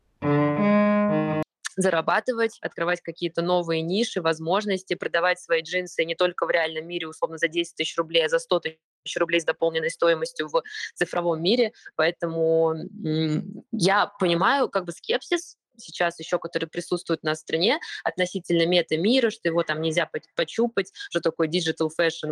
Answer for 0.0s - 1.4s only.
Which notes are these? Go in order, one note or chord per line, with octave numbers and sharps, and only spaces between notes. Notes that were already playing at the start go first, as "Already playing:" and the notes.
D3
G#3
D#3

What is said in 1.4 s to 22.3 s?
зарабатывать, открывать какие-то новые ниши, возможности, продавать свои джинсы не только в реальном мире, условно, за 10 тысяч рублей, а за 100 тысяч рублей с дополненной стоимостью в цифровом мире. Поэтому я понимаю как бы скепсис сейчас еще, у нас в стране относительно мета-мира, что его там нельзя почупать, что такое digital fashion,